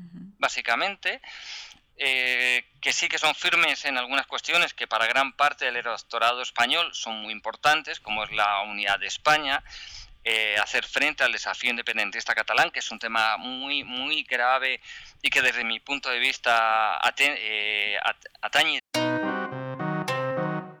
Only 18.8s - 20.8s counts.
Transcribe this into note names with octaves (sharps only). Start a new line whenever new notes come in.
B2 D#4
G3 C4 F#4
C3
D#3 F#3
C3 C4
D#3 F#3